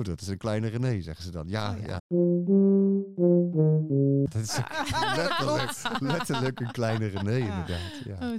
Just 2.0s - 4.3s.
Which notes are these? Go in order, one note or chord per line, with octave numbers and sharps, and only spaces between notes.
F3
G3
F3
D#3
C#3